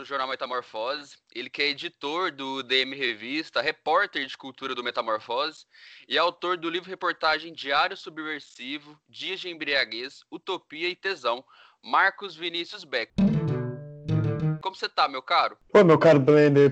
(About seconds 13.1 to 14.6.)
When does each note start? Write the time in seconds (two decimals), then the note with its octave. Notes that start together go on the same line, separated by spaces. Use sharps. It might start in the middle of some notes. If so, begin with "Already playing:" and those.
13.18 G3 A3
13.27 D#3
13.33 D3 E3
13.47 B2 D3
14.08 A2 D#3
14.24 D3
14.40 D#3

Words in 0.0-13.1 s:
jornal Metamorfose. Ele que é editor do DM Revista, repórter de cultura do Metamorfose e autor do livro-reportagem Diário Subversivo, Dias de Embriaguez, Utopia e Tesão, Marcos Vinícius Beck.